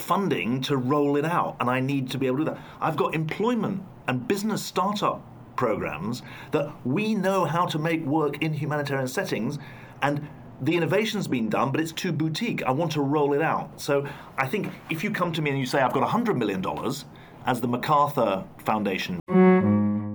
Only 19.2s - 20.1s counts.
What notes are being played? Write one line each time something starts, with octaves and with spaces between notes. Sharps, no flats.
F#3
G#2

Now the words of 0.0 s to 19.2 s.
funding to roll it out, and I need to be able to do that. I've got employment and business startup programs that we know how to make work in humanitarian settings, and the innovation's been done, but it's too boutique. I want to roll it out. So I think if you come to me and you say, I've got $100 million, as the MacArthur Foundation